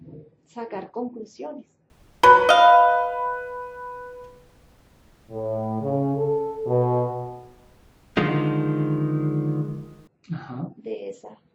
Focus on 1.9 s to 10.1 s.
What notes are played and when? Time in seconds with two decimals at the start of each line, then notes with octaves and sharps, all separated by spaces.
2.23 F#3 B4 B5
2.49 D#5 F5
5.31 A2
5.81 C#3
6.17 A4
6.66 B2
8.17 D3 D#3 F3 G#3 D#4